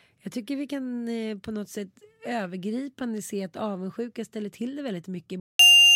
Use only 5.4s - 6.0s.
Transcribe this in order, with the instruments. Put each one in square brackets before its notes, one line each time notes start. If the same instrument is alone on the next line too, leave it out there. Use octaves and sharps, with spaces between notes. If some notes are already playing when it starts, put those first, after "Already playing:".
[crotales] F7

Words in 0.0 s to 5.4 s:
Jag tycker vi kan eh, på något sätt övergripande se att avundsjuka ställer till det väldigt mycket.